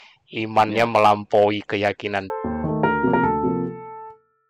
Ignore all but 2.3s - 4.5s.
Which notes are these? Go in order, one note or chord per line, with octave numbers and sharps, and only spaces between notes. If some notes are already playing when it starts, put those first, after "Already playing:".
Already playing: A4 C5
D#2
D#3 A3
D2 A#4
C3 F3 A#3
A#4
D2 A4
C3 F3 A#3